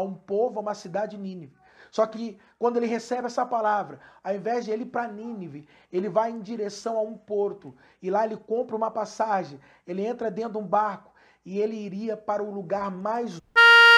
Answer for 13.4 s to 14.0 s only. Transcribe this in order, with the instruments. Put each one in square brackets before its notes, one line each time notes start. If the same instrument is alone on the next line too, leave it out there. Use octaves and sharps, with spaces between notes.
[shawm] A#4